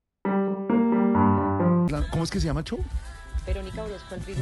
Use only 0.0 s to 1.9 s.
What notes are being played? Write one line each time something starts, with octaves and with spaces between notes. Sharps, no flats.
G3
G3
A#3
G3
G2
G2
F3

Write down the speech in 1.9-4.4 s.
la- ¿Cómo es que se llama el show? Verónica Orozco al ritmo.